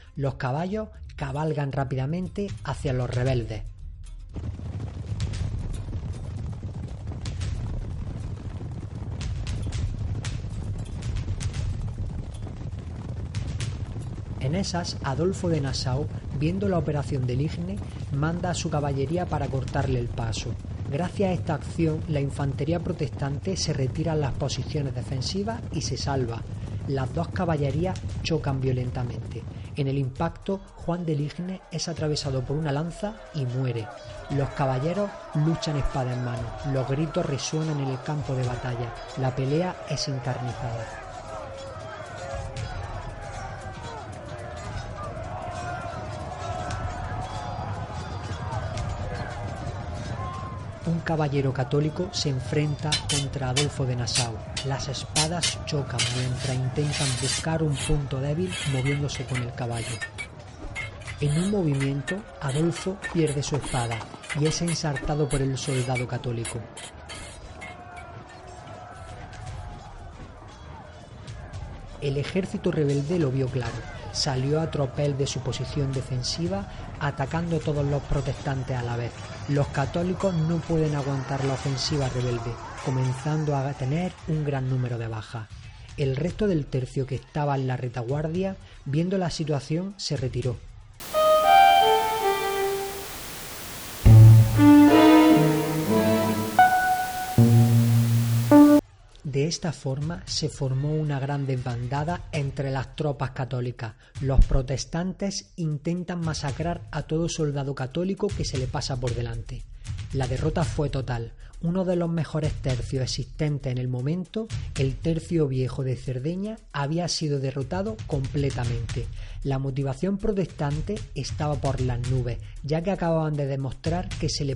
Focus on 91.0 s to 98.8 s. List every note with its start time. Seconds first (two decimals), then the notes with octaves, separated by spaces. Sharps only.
91.14 D#5
91.45 F5 G5
91.82 A4
92.22 G4
94.06 A2
94.56 D4
94.87 D#4 A4 B4 F5
95.35 D#3
95.85 G#2 F#3 A3 E4
96.59 F#5
97.38 A#2
98.52 D4